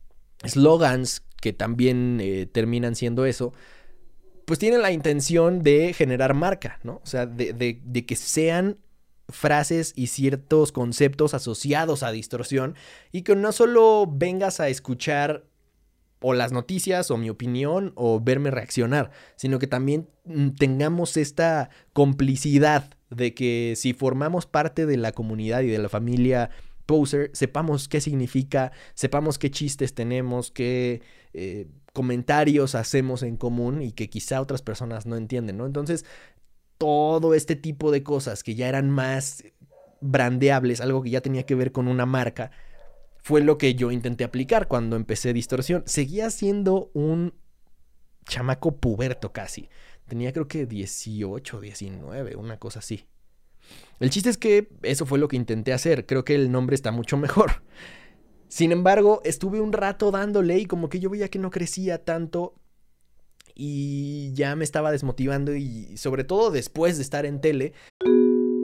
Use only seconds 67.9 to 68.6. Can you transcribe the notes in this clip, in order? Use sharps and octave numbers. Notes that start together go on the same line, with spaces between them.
F#4
B3 G#4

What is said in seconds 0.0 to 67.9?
slogans que también eh, terminan siendo eso, pues tienen la intención de generar marca, ¿no? O sea, de, que sean frases y ciertos conceptos asociados a distorsión y que no solo vengas a escuchar o las noticias o mi opinión o verme reaccionar, sino que también mm, tengamos esta complicidad de que si formamos parte de la comunidad y de la familia Poser, sepamos qué significa, sepamos qué chistes tenemos, qué eh, comentarios hacemos en común y que quizá otras personas no entienden, ¿no? Entonces, todo este tipo de cosas que ya eran más brandeables, algo que ya tenía que ver con una marca, fue lo que yo intenté aplicar cuando empecé Distorsión. Seguía siendo un chamaco puberto casi. Tenía creo que 18, 19, una cosa así. El chiste es que eso fue lo que intenté hacer. Creo que el nombre está mucho mejor. Sin embargo, estuve un rato dándole y como que yo veía que no crecía tanto y ya me estaba desmotivando y sobre todo después de estar en tele,